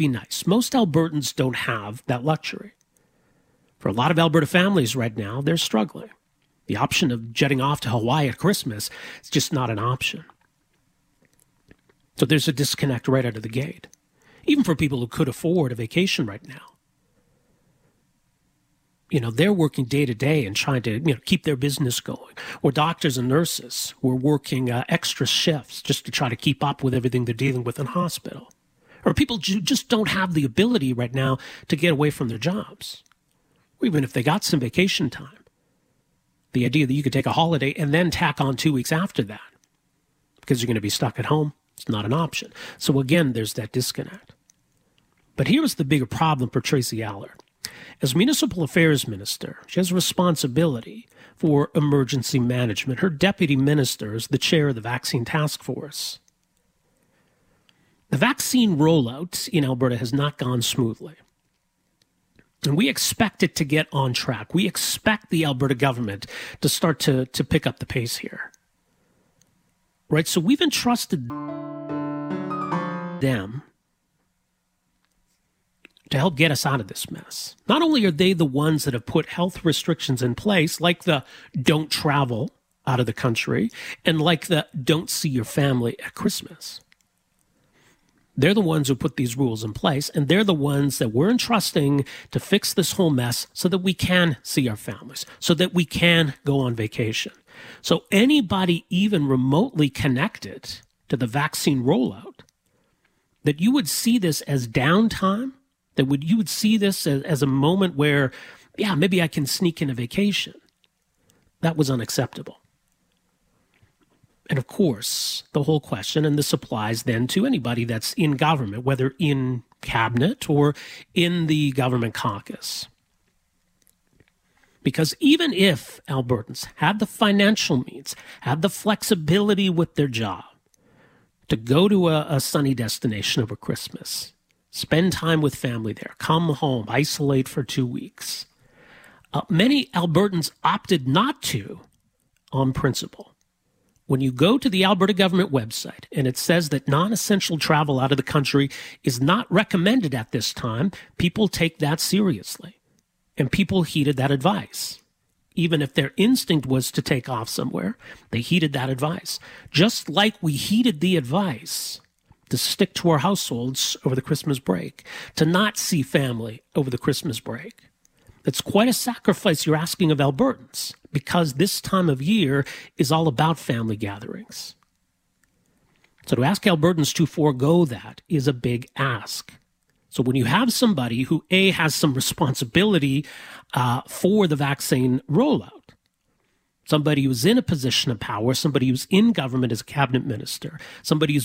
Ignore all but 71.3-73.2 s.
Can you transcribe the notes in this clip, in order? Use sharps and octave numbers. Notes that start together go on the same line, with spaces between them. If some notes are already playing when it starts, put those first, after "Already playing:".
Already playing: D3 C6 D6
E4
D3
F#3
D#6
D6
F3 B5 C#6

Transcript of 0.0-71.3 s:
be nice. Most Albertans don't have that luxury. For a lot of Alberta families right now, they're struggling. The option of jetting off to Hawaii at Christmas is just not an option. So there's a disconnect right out of the gate even for people who could afford a vacation right now. You know, they're working day to day and trying to, you know, keep their business going. Or doctors and nurses who are working uh, extra shifts just to try to keep up with everything they're dealing with in hospital. Or people just don't have the ability right now to get away from their jobs. Or even if they got some vacation time. The idea that you could take a holiday and then tack on two weeks after that because you're going to be stuck at home It's not an option. So again, there's that disconnect. But here's the bigger problem for Tracy Allard. As municipal affairs minister, she has responsibility for emergency management. Her deputy minister is the chair of the vaccine task force. The vaccine rollout in Alberta has not gone smoothly. And we expect it to get on track. We expect the Alberta government to start to, to pick up the pace here. Right? So we've entrusted